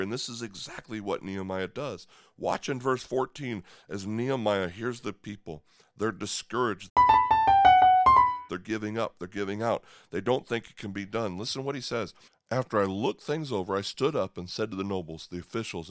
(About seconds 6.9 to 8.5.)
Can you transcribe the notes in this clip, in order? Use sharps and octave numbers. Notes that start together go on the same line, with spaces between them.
B5
A5
B5
A5
G5
F#5
F#5
C6
B5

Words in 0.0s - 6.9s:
And this is exactly what Nehemiah does. Watch in verse 14 as Nehemiah hears the people. They're discouraged.